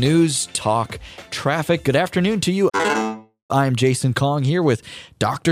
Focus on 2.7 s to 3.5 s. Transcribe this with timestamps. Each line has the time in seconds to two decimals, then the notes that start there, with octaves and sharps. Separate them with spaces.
2.74 G2
2.79 E3
2.85 G#3
2.90 D3
2.95 A2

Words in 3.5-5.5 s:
I'm Jason Kong here with Dr.